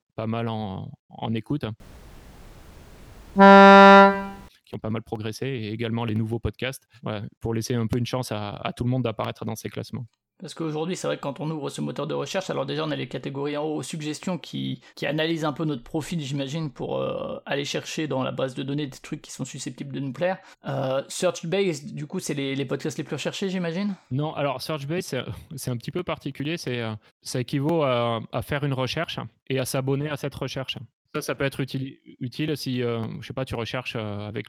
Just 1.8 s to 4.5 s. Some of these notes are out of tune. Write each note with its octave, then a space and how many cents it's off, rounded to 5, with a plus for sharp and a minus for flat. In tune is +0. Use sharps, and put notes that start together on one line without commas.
G3 +10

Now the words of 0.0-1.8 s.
pas mal en, écoute,